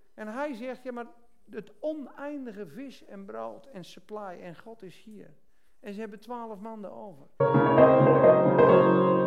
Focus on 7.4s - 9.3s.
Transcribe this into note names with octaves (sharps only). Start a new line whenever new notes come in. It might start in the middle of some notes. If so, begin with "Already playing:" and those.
Already playing: C#3 A#4 C#5
C#3
C#5
C4 C5 D#5
C#3
C5
C#5
F#3 C5 D#5
C#3
C5
F#3 A#4 C#5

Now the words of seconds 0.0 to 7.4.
En hij zegt, ja maar het oneindige vis en brood en supply en God is hier. En ze hebben twaalf mannen over.